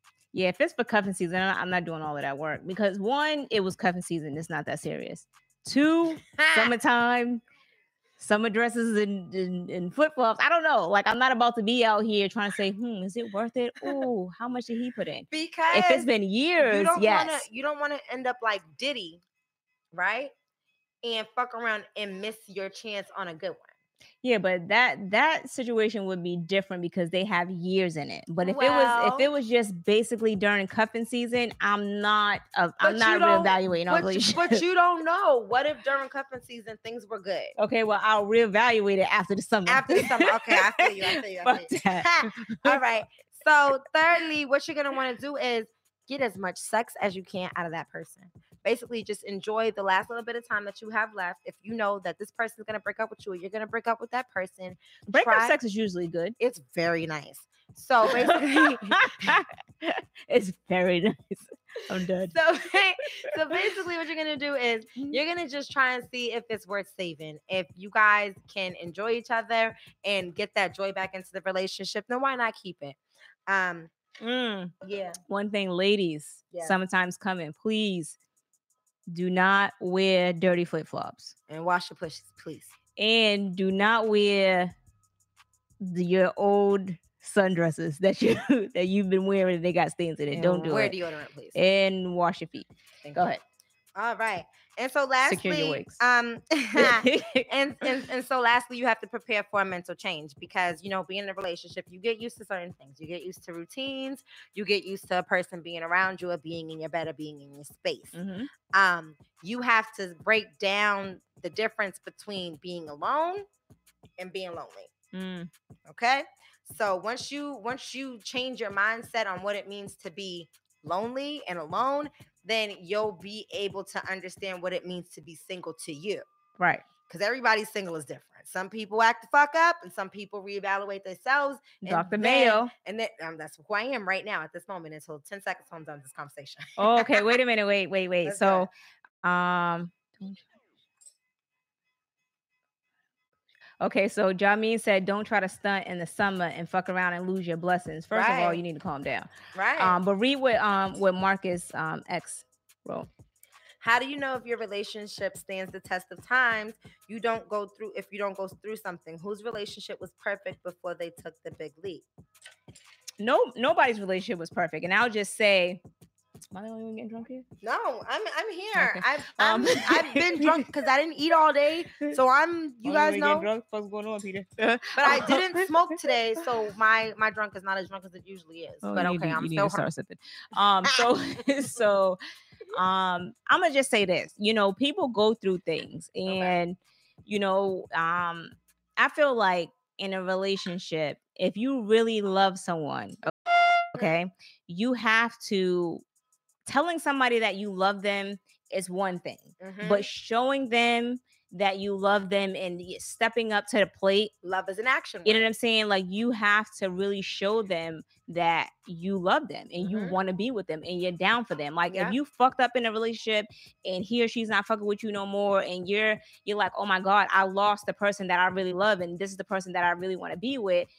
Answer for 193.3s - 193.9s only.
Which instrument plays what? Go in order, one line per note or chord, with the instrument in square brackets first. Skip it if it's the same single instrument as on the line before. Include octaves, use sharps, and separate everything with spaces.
[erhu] F5